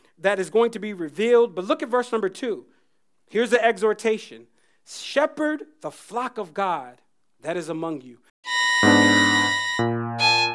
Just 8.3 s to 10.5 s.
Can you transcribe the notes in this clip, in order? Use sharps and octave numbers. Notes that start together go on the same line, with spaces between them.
B5 A#6
G#2 B3 D4
A#2
G#5 A5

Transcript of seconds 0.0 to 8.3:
that is going to be revealed. But look at verse number two. Here's the exhortation Shepherd the flock of God that is among you.